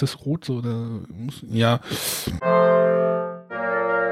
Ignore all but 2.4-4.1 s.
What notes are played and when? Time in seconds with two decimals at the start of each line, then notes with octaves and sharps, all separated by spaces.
2.41 C3 F3 A3 C5
3.50 A#2 F#3 A#3 A#4
3.70 A4
3.87 A#4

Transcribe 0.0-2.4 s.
das rot so, oder muss, ja.